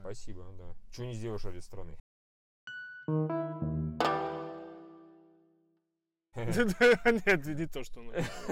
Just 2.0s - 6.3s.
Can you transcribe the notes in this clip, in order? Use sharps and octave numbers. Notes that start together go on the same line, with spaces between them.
F#6
D#3
E4
D#2
E3 G3